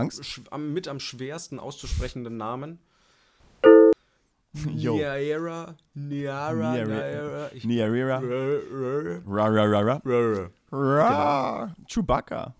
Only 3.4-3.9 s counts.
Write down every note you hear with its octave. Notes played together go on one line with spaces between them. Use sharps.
E4 A4 C5